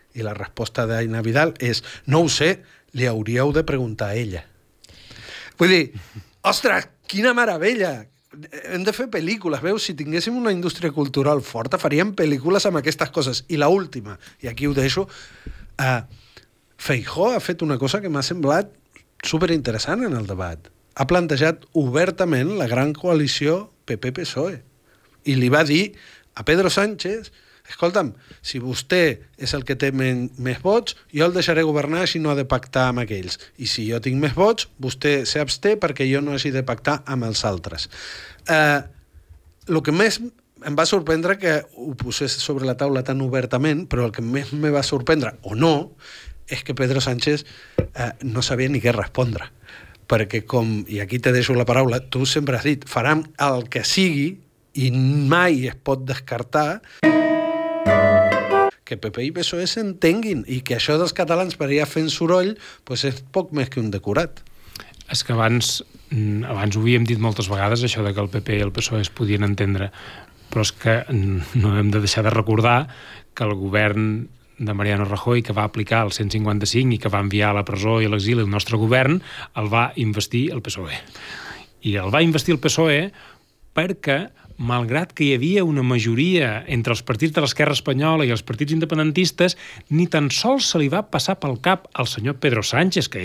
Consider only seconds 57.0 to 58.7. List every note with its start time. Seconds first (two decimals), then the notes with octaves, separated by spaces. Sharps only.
57.04 D#4 E4
57.86 G2 G#3 D5 E5
58.32 C5
58.51 G4 B4